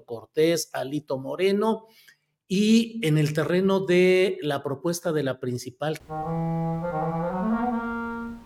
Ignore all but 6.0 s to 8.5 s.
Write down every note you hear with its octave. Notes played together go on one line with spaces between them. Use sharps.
D#3
E3
F3
D#3
E3
E3
F3
F#3
A3
A#3
B3
A#3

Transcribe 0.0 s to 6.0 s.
Cortés, Alito Moreno, y en el terreno de la propuesta de la principal